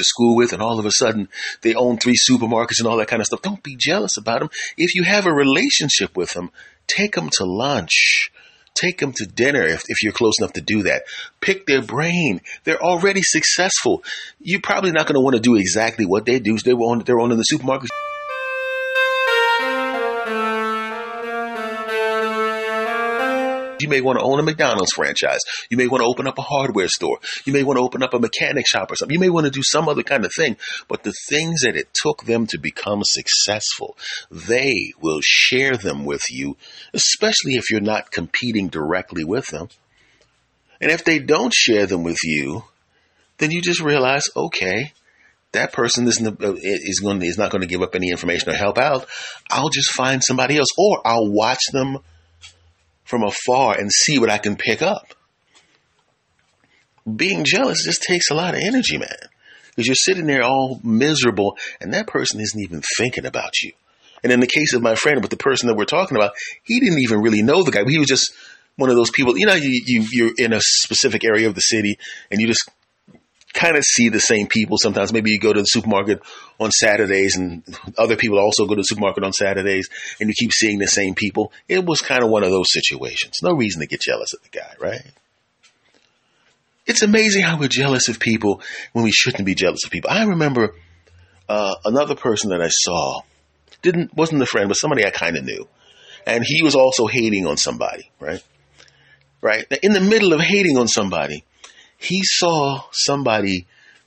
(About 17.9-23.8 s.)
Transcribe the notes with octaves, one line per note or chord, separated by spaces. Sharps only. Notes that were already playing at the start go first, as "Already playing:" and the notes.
Already playing: D5
C5
C5
A#4
C4
A#3
A3
A#3
A#3
A3
A3
A3
A#3
C4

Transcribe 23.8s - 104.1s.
You may want to own a McDonald's franchise. You may want to open up a hardware store. You may want to open up a mechanic shop or something. You may want to do some other kind of thing. But the things that it took them to become successful, they will share them with you, especially if you're not competing directly with them. And if they don't share them with you, then you just realize, okay, that person isn't uh, is going is not going to give up any information or help out. I'll just find somebody else, or I'll watch them from afar and see what I can pick up. Being jealous just takes a lot of energy, man, because you're sitting there all miserable, and that person isn't even thinking about you. And in the case of my friend with the person that we're talking about, he didn't even really know the guy. He was just one of those people. You know, you, you you're in a specific area of the city, and you just kind of see the same people sometimes. Maybe you go to the supermarket on Saturdays and other people also go to the supermarket on Saturdays and you keep seeing the same people. It was kind of one of those situations. No reason to get jealous of the guy, right? It's amazing how we're jealous of people when we shouldn't be jealous of people. I remember uh, another person that I saw didn't wasn't a friend, but somebody I kind of knew, and he was also hating on somebody, right? Right? In the middle of hating on somebody, he saw somebody,